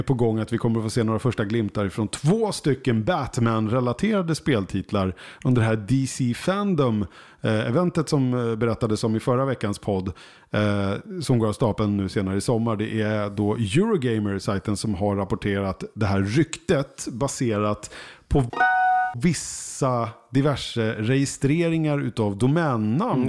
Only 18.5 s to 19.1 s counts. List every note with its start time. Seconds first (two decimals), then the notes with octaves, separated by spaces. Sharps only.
18.53 A#5
18.56 D#6
18.60 F#5